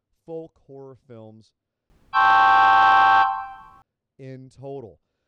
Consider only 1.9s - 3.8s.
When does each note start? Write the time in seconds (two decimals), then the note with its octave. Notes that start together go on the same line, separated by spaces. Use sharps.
2.14 G5 A5 C6 C#6 E6 G6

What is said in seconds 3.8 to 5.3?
in total.